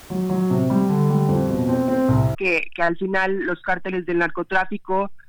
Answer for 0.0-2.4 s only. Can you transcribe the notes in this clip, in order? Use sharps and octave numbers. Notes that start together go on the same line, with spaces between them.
F#3
F#3
C3
G3
D3
G3
F2
B2
C4
C4
C2